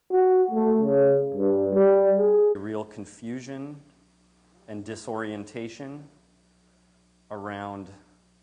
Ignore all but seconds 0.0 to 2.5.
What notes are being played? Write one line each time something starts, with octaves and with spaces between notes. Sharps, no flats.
F#4
A3
C#3
G2
G3
G#4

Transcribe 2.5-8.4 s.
real confusion and disorientation around